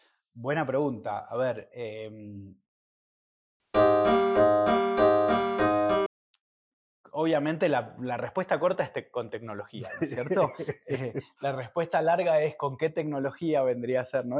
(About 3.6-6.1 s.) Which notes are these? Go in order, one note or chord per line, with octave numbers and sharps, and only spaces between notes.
G#2 G4
G3 A#3
G#2
G3 A#3
G#2 G4
G3 A#3
G#2 D#4
G3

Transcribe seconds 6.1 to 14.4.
obviamente la, respuesta corta es con tecnología, ¿no es cierto? Eh, la respuesta larga es con qué tecnología vendría a ser, ¿no?